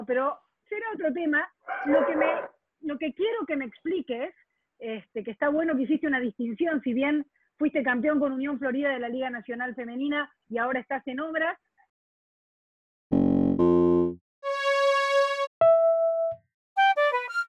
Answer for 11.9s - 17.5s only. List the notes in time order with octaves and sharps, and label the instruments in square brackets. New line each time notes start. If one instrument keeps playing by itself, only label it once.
[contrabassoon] F#1
F2
[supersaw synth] C#5
[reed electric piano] E5
[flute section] G5
D5
B4
F6